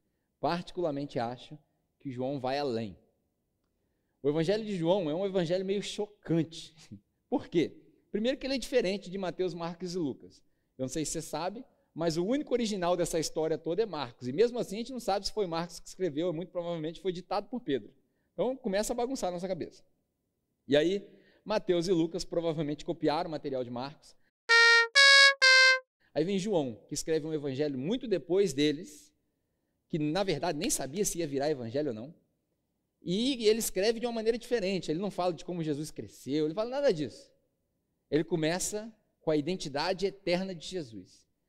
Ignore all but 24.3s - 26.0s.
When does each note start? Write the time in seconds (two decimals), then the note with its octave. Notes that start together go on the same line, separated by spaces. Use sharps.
24.50 A#4
24.96 C#5
25.42 C5